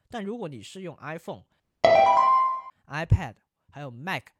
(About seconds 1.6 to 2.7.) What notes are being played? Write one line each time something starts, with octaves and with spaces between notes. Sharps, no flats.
E5
G5
B5
C6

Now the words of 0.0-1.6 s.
但如果你是用 iPhone、